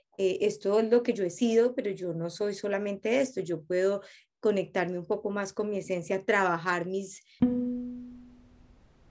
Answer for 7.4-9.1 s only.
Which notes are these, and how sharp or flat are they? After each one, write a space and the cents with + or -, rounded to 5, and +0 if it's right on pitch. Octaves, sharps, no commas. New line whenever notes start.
B3 -5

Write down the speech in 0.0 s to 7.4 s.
eh, esto es lo que yo he sido, pero yo no soy solamente esto, yo puedo conectarme un poco más con mi esencia, trabajar mis,